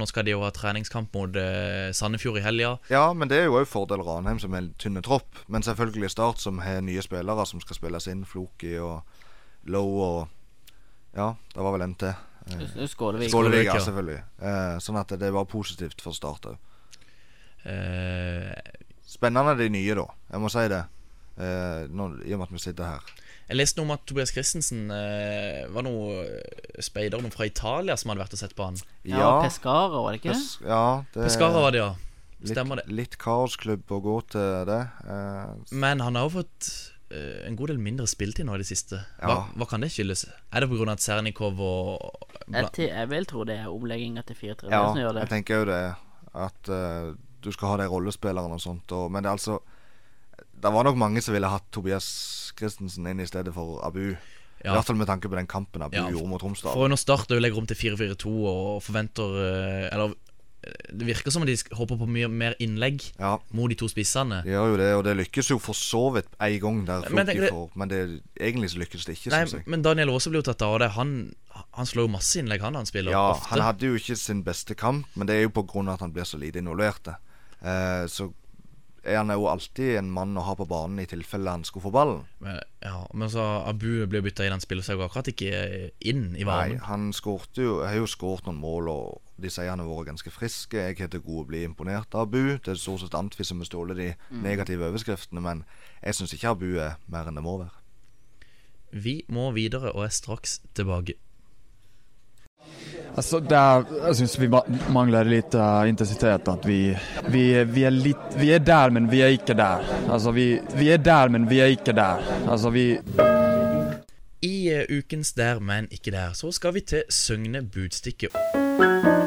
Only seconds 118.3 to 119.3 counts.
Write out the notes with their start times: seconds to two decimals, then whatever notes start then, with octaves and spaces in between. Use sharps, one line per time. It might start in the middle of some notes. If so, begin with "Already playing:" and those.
118.35 E5
118.54 C#4
118.79 F#3 E6 F#6 G#6
119.03 F3 D4 D#4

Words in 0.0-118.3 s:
Nå skal de jo ha treningskamp mot eh, Sandefjord i helga. Ja, men det er jo òg fordel Ranheim som er en tynne tropp. Men selvfølgelig Start som har nye spillere som skal spilles inn. Floki og Low og Ja, det var vel en til. Eh, Skålevik. Skålevik, ja, selvfølgelig. Eh, sånn at det var positivt for Start òg. Eh, Spennende de nye, da. Jeg må si det. Eh, nå, I og med at vi sitter her. Jeg leste noe om at Tobias Christensen eh, var noe eh, speider noe fra Italia som hadde vært og sett på han. Ja, Pescara, var det ikke det? Pes ja det Pescara var det, ja. litt, Stemmer det. Litt kaosklubb å gå til det. Eh, Men han har jo fått eh, en god del mindre spiltid nå i det siste. Hva, Ja. hva kan det skyldes? Er det pga. at Sernikov og Jeg, jeg vil tro det er omlegginga til 4-3 ja, som gjør det. jeg tenker jo det. At eh, du skal ha de rollespillerne og sånt. Og, men det er altså Det var nok mange som ville hatt Tobias Christensen inn i stedet for Abu. I hvert fall med tanke på den kampen Abu Ja, gjorde mot Tromsdal. For nå start legger om til 4-4-2 og forventer eh, Eller det virker som om de håper på mye mer innlegg Ja, mot de to spissene. de gjør jo det, og det lykkes jo for så vidt en gang der Men det- får, men det, egentlig så lykkes det ikke, Nei, men Daniel Aase blir jo tatt av det. Han, han slår jo masse innlegg, han, han spiller Ja, ofte. han hadde jo ikke sin beste kamp, men det er jo av at han blir så lite involvert. Eh, så er han jo alltid en mann å ha på banen i tilfelle han skulle få ballen. Men, ja, men så Abu blir bytta inn, han spiller seg jo akkurat ikke inn i Nei, han skårte jo, har jo skåret noen mål, og de sier han har vært ganske frisk. Jeg heter god å bli imponert av Abu. Det er stort sett Antvi som beståler de negative overskriftene, men jeg syns ikke Abu er mer enn det må være. Vi må videre og er straks tilbake. Alltså där, jeg syns vi mangler litt lite eh, intensitet. At vi, vi, vi, er litt vi er der, men vi er ikke der. Altså, vi, vi er der, men vi er ikke der. Altså, vi, I eh, ukens Der, men ikke der, så skal vi til Søgne Budstikke.